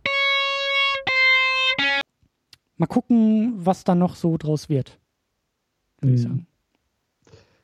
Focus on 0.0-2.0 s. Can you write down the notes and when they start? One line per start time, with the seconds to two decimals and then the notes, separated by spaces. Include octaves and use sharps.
0.06 C#5
1.09 C5
1.79 C#4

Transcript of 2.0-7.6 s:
mal gucken, was da noch so draus wird, würde mhm. ich sagen.